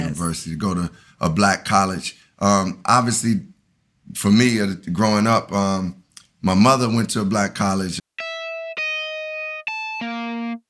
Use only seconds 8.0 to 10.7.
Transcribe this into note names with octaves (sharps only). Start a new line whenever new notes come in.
E5
D#5
A5
A#3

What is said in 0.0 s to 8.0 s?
University, to go to a Black college. Um, obviously, for me, uh, growing up, um, my mother went to a black college.